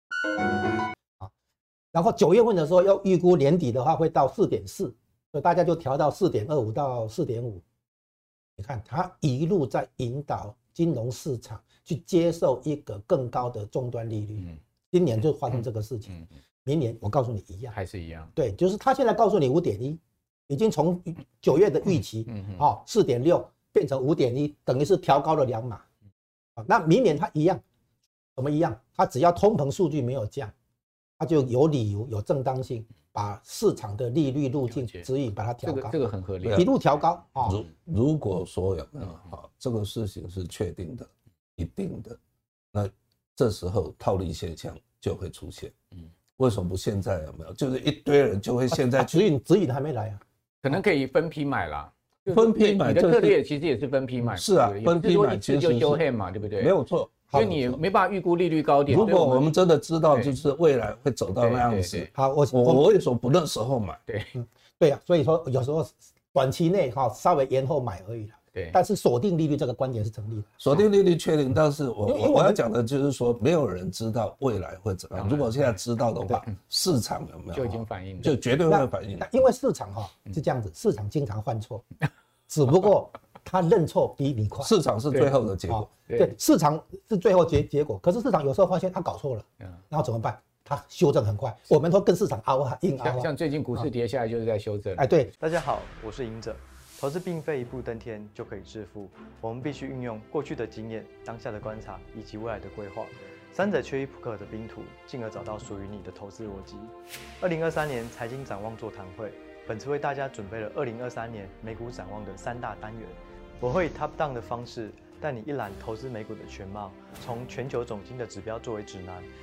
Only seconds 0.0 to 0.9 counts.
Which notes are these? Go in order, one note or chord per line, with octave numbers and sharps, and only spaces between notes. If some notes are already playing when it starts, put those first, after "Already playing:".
F6 F#6
D#4 C5
E1 G2 A#2 F#5
D2 A2 F4
B5